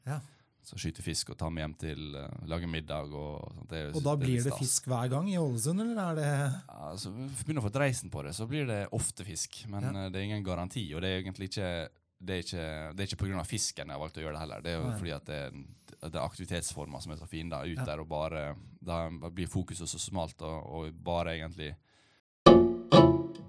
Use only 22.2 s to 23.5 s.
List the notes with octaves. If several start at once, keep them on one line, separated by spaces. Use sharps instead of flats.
A#2 F3 A3 C#4 F#4
C#3 F3 A3 C#4 E4